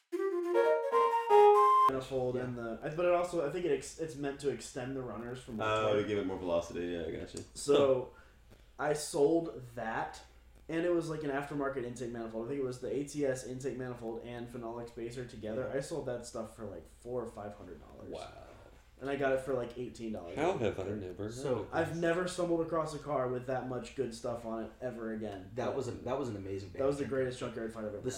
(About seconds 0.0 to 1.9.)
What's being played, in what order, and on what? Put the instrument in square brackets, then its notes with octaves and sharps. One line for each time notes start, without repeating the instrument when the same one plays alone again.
[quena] F4
G4
F4
F4
[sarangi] A#4 [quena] C#5
[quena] D#5
C#5
[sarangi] A#4 [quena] C6
[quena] A#5
[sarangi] G#4 [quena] A#5
[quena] C6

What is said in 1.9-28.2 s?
manifold and the. I- But it also I think it ex, it's meant to extend the runners from. the Oh, to give it more velocity. Yeah, I got you. So I sold that, and it was like an aftermarket intake manifold. I think it was the ATS intake manifold and phenolic spacer together. I sold that stuff for like four or five hundred dollars. Wow. And I got it for like eighteen dollars. How have I never? So, heard of I've never stumbled across a car with that much good stuff on it ever again. That was a, that was an amazing. that was the greatest junkyard find I've ever The had.